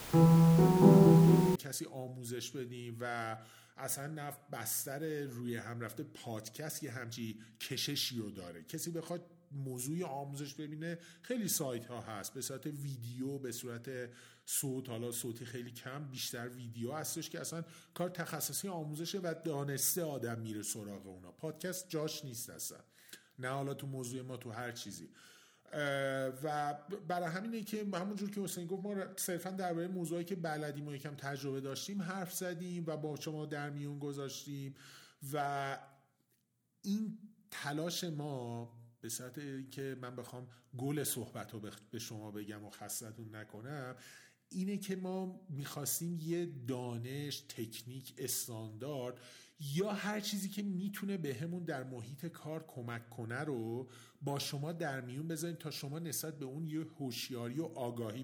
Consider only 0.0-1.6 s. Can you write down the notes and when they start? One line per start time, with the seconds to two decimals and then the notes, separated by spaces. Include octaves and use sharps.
0.13 E3
0.58 F#3
0.81 E3 G3
1.04 E3
1.27 F#3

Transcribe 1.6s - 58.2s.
کسی آموزش بدیم و اصلا نفت بستر روی هم رفته پادکست یه همچی کششی رو داره. کسی بخواد موضوع آموزش ببینه خیلی سایت ها هست. به صورت ویدیو به صورت صوت حالا صوتی خیلی کم بیشتر ویدیو هستش که اصلا کار تخصصی آموزشه و دانسته آدم میره سراغ اونا. پادکست جاش نیست اصلا. نه حالا تو موضوع ما تو هر چیزی. و برای همینه که همونجور که حسین گفت ما صرفا درباره موضوعی که بلدیم و یکم تجربه داشتیم حرف زدیم و با شما در میون گذاشتیم و این تلاش ما به صورت اینکه من بخوام گل صحبت رو به شما بگم و خستتون نکنم اینه که ما می‌خواستیم یه دانش تکنیک استاندارد یا هر چیزی که می‌تونه بهمون به در محیط کار کمک کنه رو با شما در میون بذاریم تا شما نسبت به اون یه هوشیاری و آگاهی